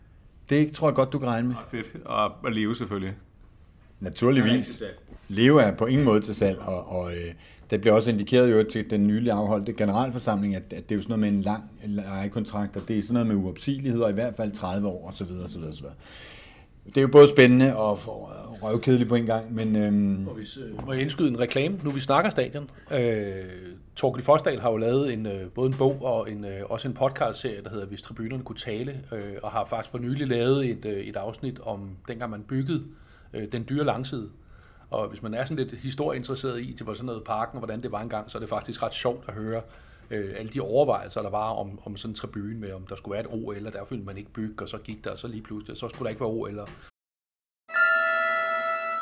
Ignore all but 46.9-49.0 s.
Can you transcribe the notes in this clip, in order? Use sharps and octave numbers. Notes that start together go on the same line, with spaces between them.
E5 F6 A6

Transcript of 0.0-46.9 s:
Det tror jeg godt, du kan regne med. Ja, fedt. Og, og leve selvfølgelig. Naturligvis. Leve er på ingen måde til salg, og, og øh, det bliver også indikeret jo til den nylige afholdte generalforsamling, at, at det er jo sådan noget med en lang lejekontrakt, og det er sådan noget med uopsigelighed, og i hvert fald 30 år osv. osv., osv. Det er jo både spændende og røvkedeligt på en gang, men... Øhm... Og hvis, øh, må jeg indskyde en reklame, nu vi snakker stadion. Øh, Torkel Forsdal har jo lavet en, øh, både en bog og en, øh, også en podcast-serie, der hedder Hvis tribunerne kunne tale, øh, og har faktisk for nylig lavet et, øh, et afsnit om dengang man byggede øh, den dyre langside. Og hvis man er sådan lidt historieinteresseret i, til sådan noget parken, og hvordan det var engang, så er det faktisk ret sjovt at høre øh, alle de overvejelser, der var om, om sådan en tribune med, om der skulle være et OL, og der ville man ikke bygge, og så gik der, og så lige pludselig, så skulle der ikke være OL, og,